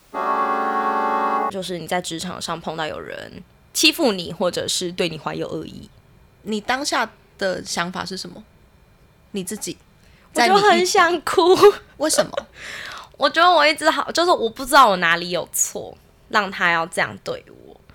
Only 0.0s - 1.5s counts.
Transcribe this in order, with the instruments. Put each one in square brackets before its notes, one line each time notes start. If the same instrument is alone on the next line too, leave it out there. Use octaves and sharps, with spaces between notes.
[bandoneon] G3 A3 C#4 D4 F#4 G#4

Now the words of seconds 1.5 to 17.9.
就是你在职场上碰到有人欺负你，或者是对你怀有恶意，你当下的想法是什么？你自己我就很想哭。为什么？我觉得我一直好，就是我不知道我哪里有错，让他要这样对我。